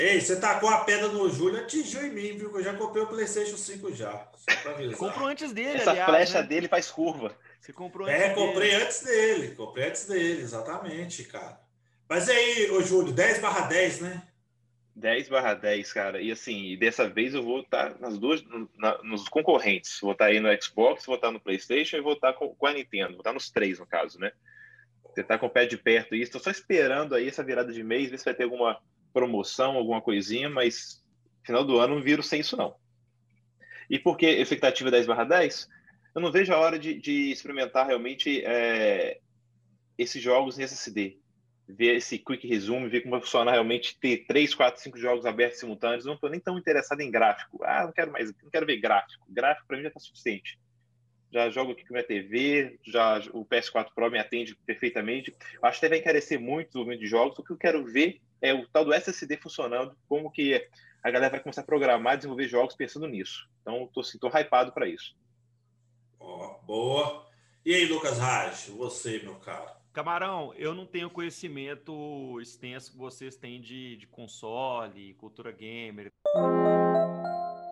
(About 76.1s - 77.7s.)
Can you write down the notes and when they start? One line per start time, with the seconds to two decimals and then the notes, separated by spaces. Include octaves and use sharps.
76.26 D5
76.36 F3 G#3 C4 D#5
76.65 D#5
76.95 E5
77.24 F5